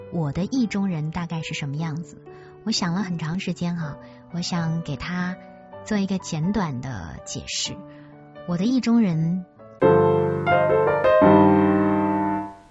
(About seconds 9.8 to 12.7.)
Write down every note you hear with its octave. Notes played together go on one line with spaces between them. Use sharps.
G2 D3 F3 A4 C5
F5
C5 D#5
A4 C5
A#4 D5
C5 D#5
G2 D#3 G3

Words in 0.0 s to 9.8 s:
我的意中人大概是什么样子。我想了很长时间哈，我想给他做一个简短的解释。我的意中人